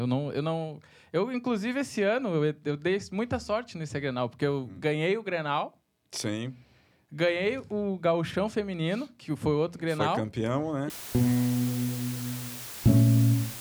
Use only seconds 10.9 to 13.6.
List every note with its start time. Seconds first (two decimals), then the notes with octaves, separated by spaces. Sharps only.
11.15 B2
12.86 A#2 A3 C#4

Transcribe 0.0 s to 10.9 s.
Eu não, eu não... Eu, inclusive, esse ano, eu, eu dei muita sorte nesse Grenal, porque eu ganhei o Grenal, Sim. ganhei o Gauchão Feminino, que foi outro Grenal, Foi campeão, né?